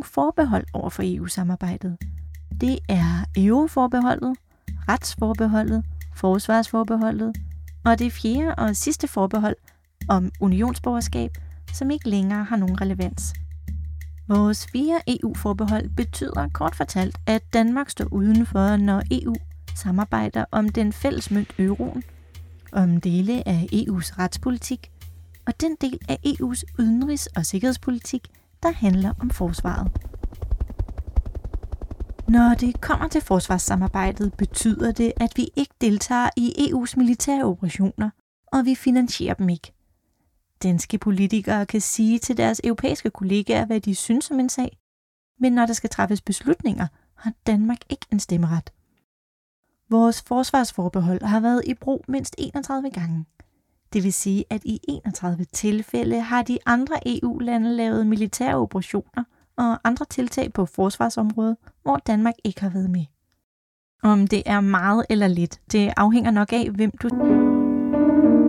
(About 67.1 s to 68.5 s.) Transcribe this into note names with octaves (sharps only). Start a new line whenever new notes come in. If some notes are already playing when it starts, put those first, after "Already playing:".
B3
D4
G#3 B3
D4
D#4
D4
D#4
A#3 D4